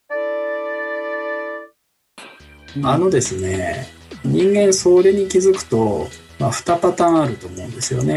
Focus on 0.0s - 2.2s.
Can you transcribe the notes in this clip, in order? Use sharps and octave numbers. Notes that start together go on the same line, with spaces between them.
D4 E4 A4 D5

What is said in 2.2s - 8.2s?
あのですね 人間それに気づくと、まあ、2パターンあると思うんですよね。